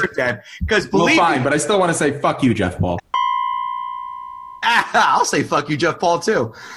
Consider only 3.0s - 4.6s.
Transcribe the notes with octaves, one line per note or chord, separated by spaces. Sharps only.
B5 C6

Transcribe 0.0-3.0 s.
You're dead. Because Well, believe fine, me, but I still want to say fuck you, Jeff Paul.